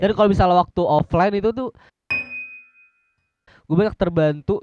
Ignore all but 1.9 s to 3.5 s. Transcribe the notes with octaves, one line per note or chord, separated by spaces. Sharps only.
D#7